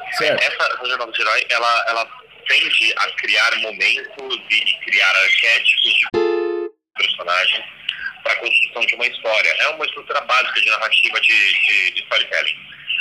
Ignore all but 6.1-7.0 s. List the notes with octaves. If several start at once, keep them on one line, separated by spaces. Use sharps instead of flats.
F4 G#4 A4